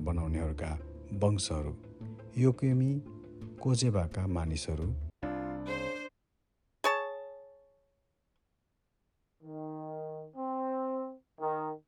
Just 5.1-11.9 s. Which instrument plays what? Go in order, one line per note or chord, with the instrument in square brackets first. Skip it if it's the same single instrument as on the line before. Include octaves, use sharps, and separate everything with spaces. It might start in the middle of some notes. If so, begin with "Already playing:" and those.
[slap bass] C2 [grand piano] D4 [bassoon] F4
[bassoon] C#3 [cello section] C5
[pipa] G#4 C#5 A5
[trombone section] D#3
C4
D#3